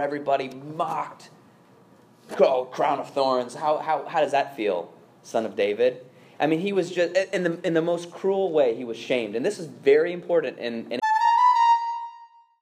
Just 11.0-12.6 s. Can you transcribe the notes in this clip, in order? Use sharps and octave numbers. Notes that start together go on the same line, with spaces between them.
A5
A5
A#5
B5
A#5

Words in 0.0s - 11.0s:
everybody, mocked. Oh, crown of thorns. How, how, how does that feel, son of David? I mean, he was just, in the, in the most cruel way, he was shamed. And this is very important in, in